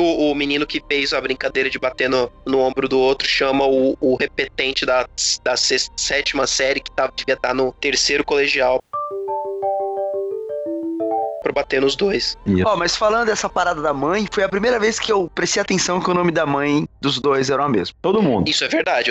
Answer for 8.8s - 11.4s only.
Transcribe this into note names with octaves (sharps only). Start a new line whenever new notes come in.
D5 D6
G4
D5 A5
G4
D5 G5
G4
D5
G4
A4
D5
E4
E4
A4 E5
G5
D5 E5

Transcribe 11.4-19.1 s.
pra bater nos dois. Isso. Ó, mas falando dessa parada da mãe, foi a primeira vez que eu prestei atenção que o nome da mãe dos dois era o mesmo. Todo mundo. Isso é verdade,